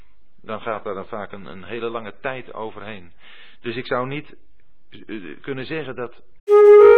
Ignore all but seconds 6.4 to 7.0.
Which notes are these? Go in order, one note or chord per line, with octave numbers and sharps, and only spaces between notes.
G#4
G#4
A#4